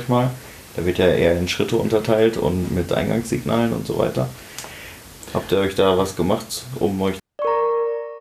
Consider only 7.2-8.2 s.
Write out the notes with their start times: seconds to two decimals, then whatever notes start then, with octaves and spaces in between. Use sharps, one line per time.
7.39 D5
7.42 C#6
7.45 A#4
7.47 A#5